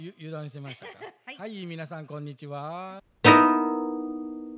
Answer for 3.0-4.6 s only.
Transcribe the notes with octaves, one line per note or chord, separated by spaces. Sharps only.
B3 D#4 E4 A#4 D#5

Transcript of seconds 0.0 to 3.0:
ゆ油断してましたか？はいはい、皆さん、こんにちは。